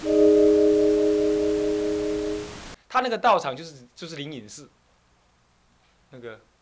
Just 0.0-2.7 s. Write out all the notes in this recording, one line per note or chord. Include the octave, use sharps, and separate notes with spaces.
D#4 G#4 D5 D#5